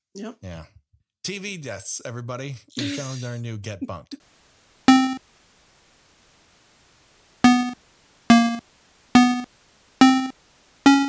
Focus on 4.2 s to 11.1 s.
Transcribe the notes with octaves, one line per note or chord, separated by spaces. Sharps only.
C4
B3
A#3
B3
C4
C#4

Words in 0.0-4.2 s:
Yep. Yeah. TV deaths, everybody. We found our new get bunked.